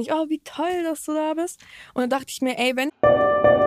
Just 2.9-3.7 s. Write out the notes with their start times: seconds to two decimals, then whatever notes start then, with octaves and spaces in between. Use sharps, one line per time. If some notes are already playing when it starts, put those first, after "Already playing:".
3.03 D5
3.44 D5